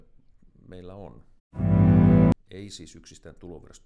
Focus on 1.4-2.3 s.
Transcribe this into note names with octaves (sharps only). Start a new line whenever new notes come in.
A1 G2 E3 G3 B3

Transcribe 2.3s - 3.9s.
Ei siis yksistään tuloverosta.